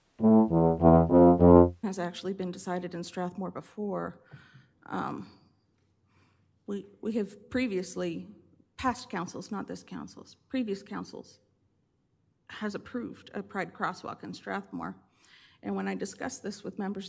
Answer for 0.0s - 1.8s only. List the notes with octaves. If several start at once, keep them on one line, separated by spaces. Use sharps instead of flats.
A2
E2
E2
F2
F2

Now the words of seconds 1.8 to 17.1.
has actually been decided in Strathmore before. Um, we, we have previously, past councils, not this council's, previous councils, has approved a Pride crosswalk in Strathmore. And when I discussed this with members